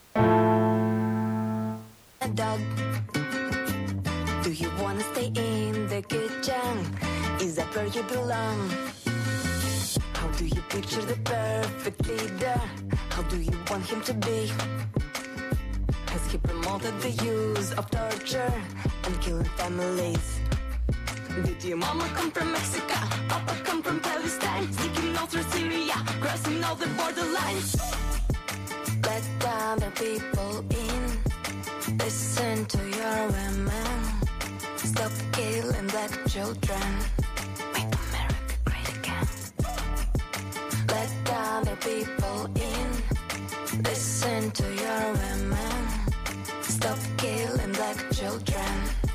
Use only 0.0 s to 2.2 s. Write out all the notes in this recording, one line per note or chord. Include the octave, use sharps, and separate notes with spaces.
A2 F3 A3